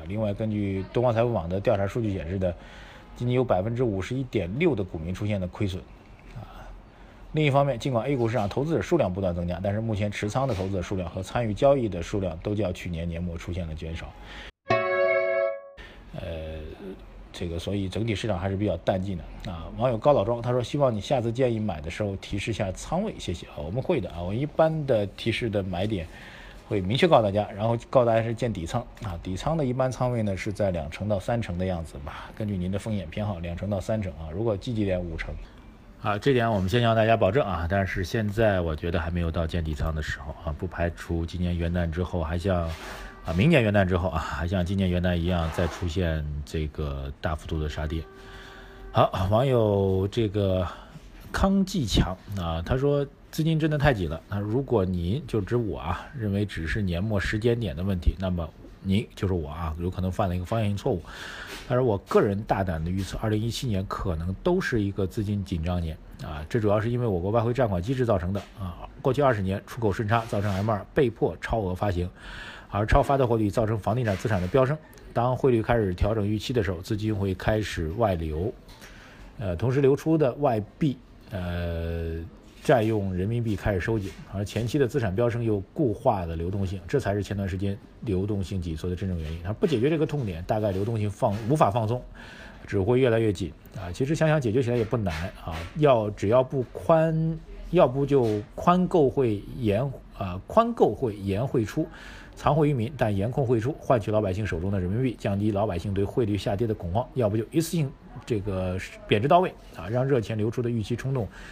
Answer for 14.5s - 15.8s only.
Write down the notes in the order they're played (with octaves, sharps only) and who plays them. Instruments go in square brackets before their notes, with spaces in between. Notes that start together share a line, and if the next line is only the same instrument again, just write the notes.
[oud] F#4 [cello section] C#5 [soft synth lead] E5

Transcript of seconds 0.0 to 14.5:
另外，根据东方财富网的调查数据显示的，今年有百分之五十一点六的股民出现了亏损啊。另一方面，尽管 A 股市场投资者数量不断增加，但是目前持仓的投资者数量和参与交易的数量都较去年年末出现了减少，